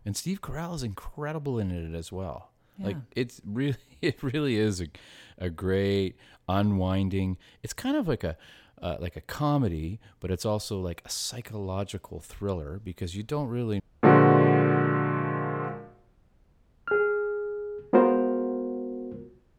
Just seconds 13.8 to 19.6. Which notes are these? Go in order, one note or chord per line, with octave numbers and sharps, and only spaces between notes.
A#2 D3 F3 G#3 F#4 A#4
G#4 F6
G#3 B3 F4 F#4 A#4 C5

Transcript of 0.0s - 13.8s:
And Steve Carell is incredible in it as well. Like Yeah. it's really, it really is a, a great unwinding. It's kind of like a, uh, like a comedy, but it's also like a psychological thriller because you don't really